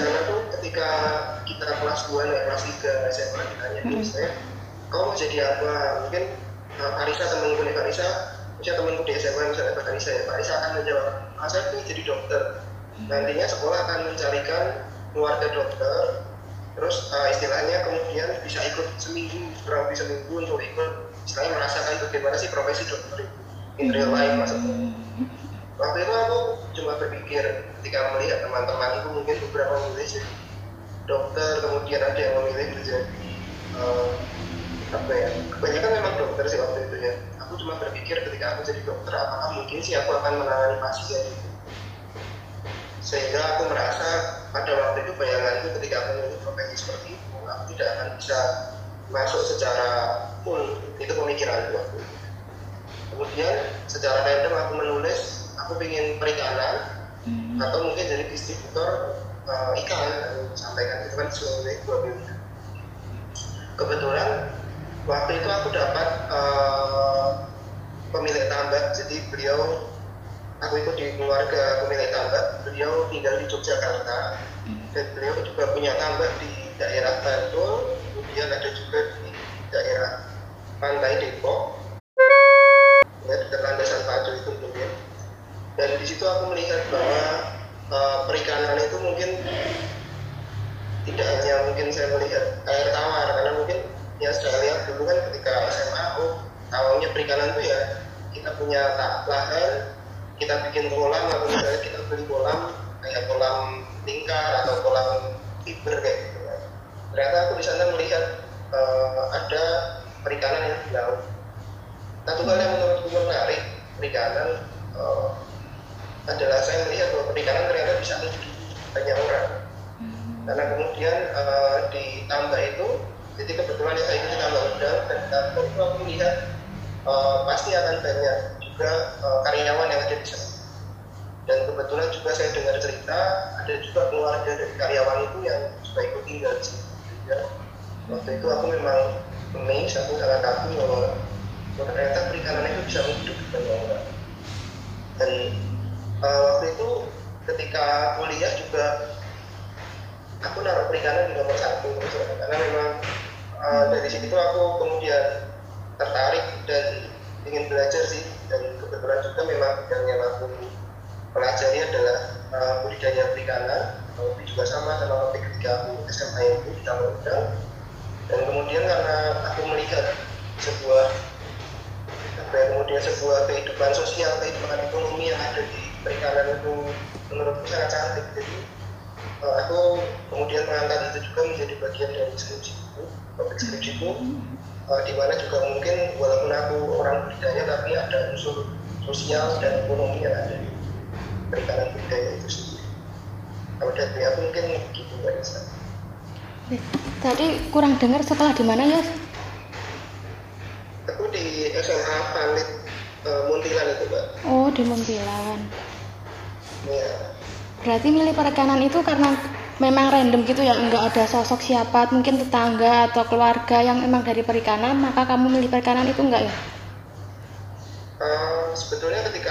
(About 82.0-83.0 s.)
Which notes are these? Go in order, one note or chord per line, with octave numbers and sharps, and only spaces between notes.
C5
C#5